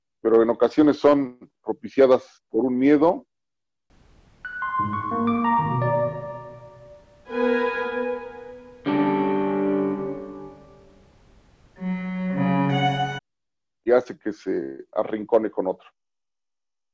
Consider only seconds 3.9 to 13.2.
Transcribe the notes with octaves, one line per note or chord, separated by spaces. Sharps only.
F#6
C6
G#2
C#6
A#3
D6
A#5
G#1
B2
D5
B3 A#4 B4 G#5
D3 G3 C#4 D4
F#3
C#3
F#5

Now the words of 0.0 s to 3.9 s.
pero en ocasiones son propiciadas por un miedo